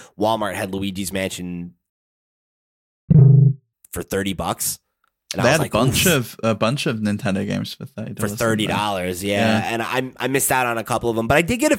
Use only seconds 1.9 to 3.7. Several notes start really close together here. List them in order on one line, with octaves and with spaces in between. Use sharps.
E3 D#3 C3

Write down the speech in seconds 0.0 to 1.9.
Walmart had Luigi's Mansion